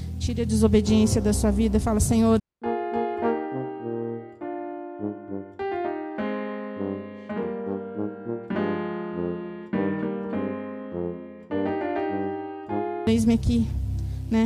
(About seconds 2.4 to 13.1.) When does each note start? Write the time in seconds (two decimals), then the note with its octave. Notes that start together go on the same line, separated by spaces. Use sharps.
2.63 A#3 F4 G#4
2.93 A#3 F4 G#4
3.16 F4
3.22 A#3 D#4 G4
3.52 C3
3.82 A#2
4.41 D4 F4
5.00 G#2
5.30 G2
5.59 G4
5.72 F4
5.84 D#4 G4
6.18 G#3 C4
6.78 G2
7.29 G#3
7.36 F2 G3 A#3
7.66 G2
7.96 G#2
8.26 A#2
8.50 G3
8.55 G2 F3 G#3
9.15 F2
9.73 G2 D#3 G3
10.03 G3 A#3
10.24 A#3
10.33 G2 G#3 C4
10.92 F2
11.51 G2 A#3 D4
11.66 D#4 G4
11.81 D4 F4
11.96 D#4 G4
12.10 G2
12.69 G#2 F4 G#4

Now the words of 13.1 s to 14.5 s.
eis-me aqui, né?